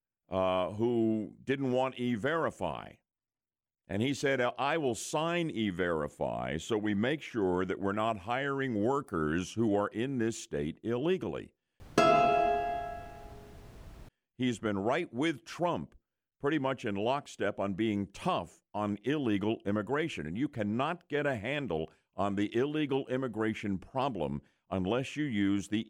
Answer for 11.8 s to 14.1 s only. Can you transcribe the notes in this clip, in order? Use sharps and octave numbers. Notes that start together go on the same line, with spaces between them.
G#4 E5 F5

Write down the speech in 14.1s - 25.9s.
He's been right with Trump pretty much in lockstep on being tough on illegal immigration. And you cannot get a handle on the illegal immigration problem unless you use the